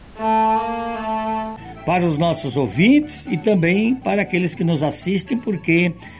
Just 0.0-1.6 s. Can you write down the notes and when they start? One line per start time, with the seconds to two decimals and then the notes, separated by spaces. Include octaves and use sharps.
0.17 A3
0.56 A#3
0.95 A3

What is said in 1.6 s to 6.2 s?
para os nossos ouvintes e também para aqueles que nos assistem, porque